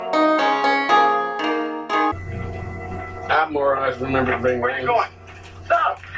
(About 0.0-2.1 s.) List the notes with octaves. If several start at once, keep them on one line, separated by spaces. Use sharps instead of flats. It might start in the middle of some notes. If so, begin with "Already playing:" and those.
Already playing: C3 F#3 A#3
D#4
C#3 G#3 C#4
C#4
C#3 F3 A#3 G#4
D#3 A#3
D#3 G#3 G#4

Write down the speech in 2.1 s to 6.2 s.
I more or less remember Big Where you going? South